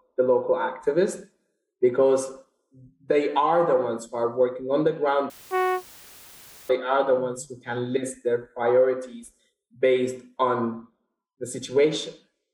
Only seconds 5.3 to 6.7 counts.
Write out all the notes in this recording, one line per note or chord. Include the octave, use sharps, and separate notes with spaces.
F#4